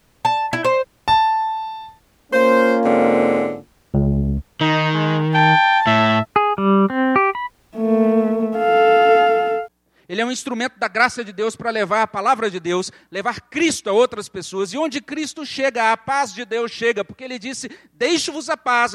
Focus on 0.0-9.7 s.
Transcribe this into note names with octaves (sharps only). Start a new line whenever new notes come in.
A5
E4
C5
A5
A#3 C#4 F4 C5
G#2 D3 C4
C#2
D#3 D#4
G#3
G5 A5
A2 E5
G#4
G3
C4
G4
B5
A3 A#3
A4 F5